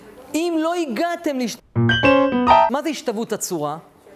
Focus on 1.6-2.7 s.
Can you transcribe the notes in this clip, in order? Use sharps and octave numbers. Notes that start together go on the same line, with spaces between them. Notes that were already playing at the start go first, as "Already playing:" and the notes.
A#2
G6 F#7 G7
C#4 C5 E7
B3
E5 G5 A5 A#5 D#6